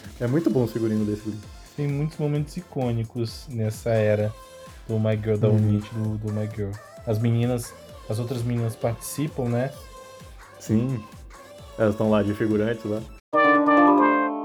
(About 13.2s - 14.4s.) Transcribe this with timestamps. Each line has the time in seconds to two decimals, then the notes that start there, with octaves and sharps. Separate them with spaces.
13.33 D#3 D5
13.44 D3
13.55 D3
13.66 D#3 D5
13.77 F3
13.87 G3
13.98 A3 C5